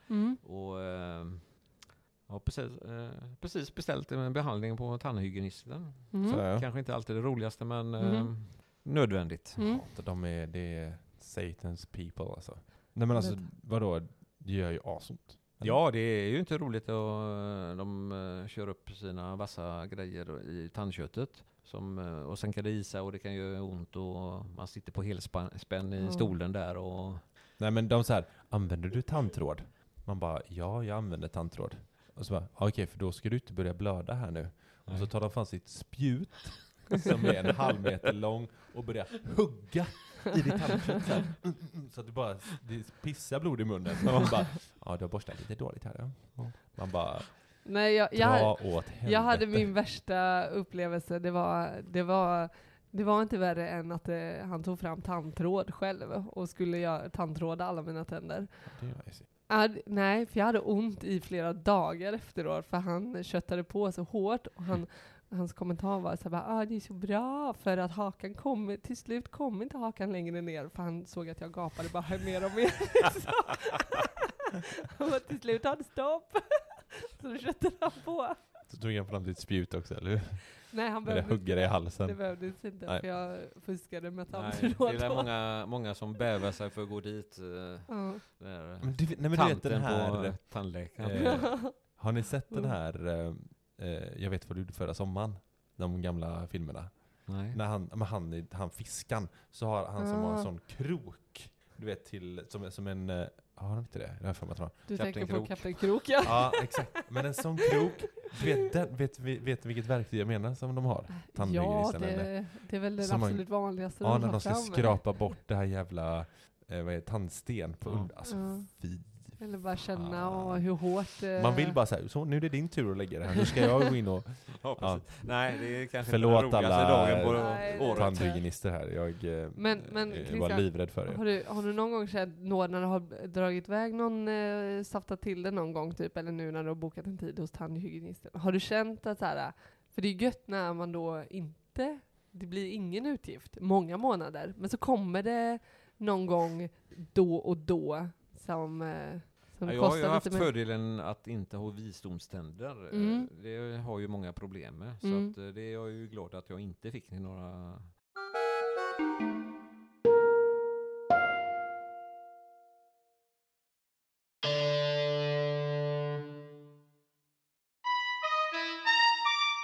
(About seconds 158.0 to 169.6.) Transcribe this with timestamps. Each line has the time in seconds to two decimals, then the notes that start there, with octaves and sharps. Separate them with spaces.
158.16 G4 F6
158.34 A#4 E5 F#5 G#5
158.77 F#4 C5 F#5
158.99 D#4 G4
159.20 A3
160.05 A#4
161.10 F5
164.44 D3 D4
167.84 B5
168.22 D#5
168.52 E4
168.86 A#5
169.25 D6